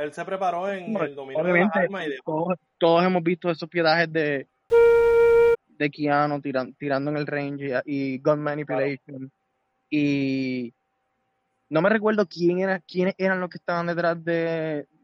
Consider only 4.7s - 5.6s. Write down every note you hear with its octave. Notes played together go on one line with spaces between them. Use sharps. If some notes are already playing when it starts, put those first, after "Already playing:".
A#4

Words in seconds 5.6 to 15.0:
de Keanu tiran- tirando en el range y, y gun manipulation. Y no me recuerdo quién era, quiénes eran los que estaban detrás de,